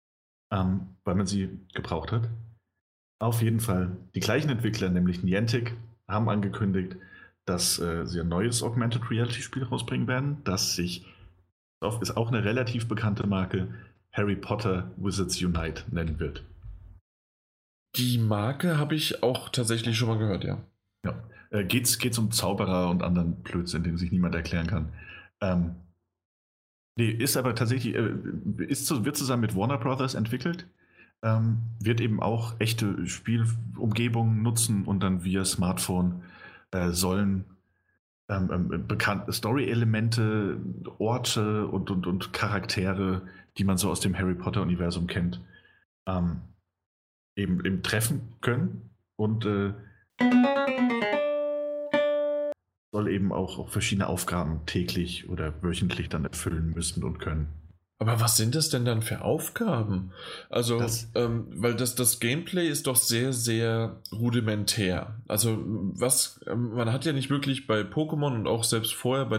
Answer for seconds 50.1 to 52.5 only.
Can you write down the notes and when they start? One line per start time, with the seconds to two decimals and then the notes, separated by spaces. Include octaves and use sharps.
50.21 B3
50.32 B3
50.44 C#4
50.56 C#4
50.67 C4
50.78 B3
50.90 A#3
51.02 G#3
51.13 D4
51.94 D4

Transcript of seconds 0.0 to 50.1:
ähm, weil man sie gebraucht hat. Auf jeden Fall. Die gleichen Entwickler, nämlich Niantic, haben angekündigt, dass äh, sie ein neues Augmented Reality Spiel rausbringen werden, das sich, ist auch eine relativ bekannte Marke, Harry Potter Wizards Unite nennen wird. Die Marke habe ich auch tatsächlich schon mal gehört, ja. Ja. Äh, geht's, geht's um Zauberer und anderen Blödsinn, den sich niemand erklären kann. Ähm, nee, ist aber tatsächlich, äh, ist, wird zusammen mit Warner Brothers entwickelt. Ähm, wird eben auch echte Spielumgebungen nutzen und dann via Smartphone äh, sollen ähm, ähm, bekannte Story-Elemente, Orte und, und, und Charaktere, die man so aus dem Harry Potter-Universum kennt, ähm, eben, eben treffen können und äh,